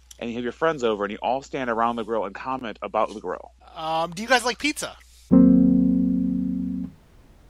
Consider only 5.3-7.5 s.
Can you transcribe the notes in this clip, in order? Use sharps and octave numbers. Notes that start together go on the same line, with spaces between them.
D#2 F#3 A#3 C4